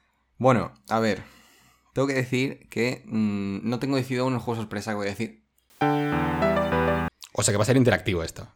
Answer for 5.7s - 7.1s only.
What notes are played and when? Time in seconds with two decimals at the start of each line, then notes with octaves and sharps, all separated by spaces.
5.81 D3 G5
6.12 E2
6.42 G3 E5
6.56 D5
6.72 E2 B4
6.88 D5